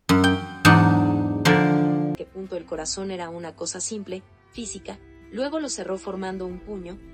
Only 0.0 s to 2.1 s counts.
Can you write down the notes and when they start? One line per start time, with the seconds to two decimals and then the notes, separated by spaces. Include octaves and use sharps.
0.09 F#2
0.24 G5
0.65 E2 G#2 F#3 D4 D#4 D5
1.45 D3 F3 A#4 D5